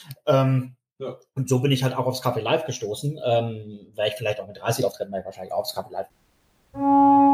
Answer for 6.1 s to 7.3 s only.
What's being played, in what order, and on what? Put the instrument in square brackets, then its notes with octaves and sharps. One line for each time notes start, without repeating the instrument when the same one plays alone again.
[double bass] C#4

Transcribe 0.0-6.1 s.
Ähm, Ja. Und so bin ich halt auch aufs Café Live gestoßen. Ähm, wäre ich vielleicht auch mit 30 auftreten, wäre ich wahrscheinlich auch aufs Café Live